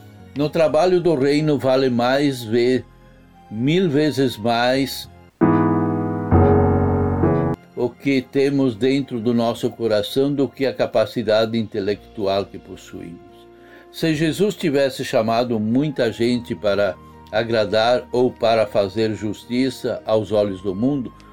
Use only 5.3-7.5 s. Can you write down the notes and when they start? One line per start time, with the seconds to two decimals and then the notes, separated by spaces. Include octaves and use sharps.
5.41 G#2 E3 B3
6.31 F#1 E2 C#3
7.23 E2 C#3 E3